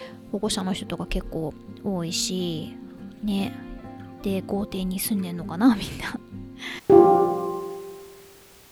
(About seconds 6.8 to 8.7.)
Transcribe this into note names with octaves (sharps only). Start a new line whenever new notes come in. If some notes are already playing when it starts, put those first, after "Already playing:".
F4 G4